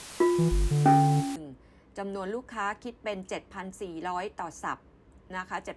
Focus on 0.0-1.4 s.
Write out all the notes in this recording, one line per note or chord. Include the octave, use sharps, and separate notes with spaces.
F4
E3
G1
D3
C#4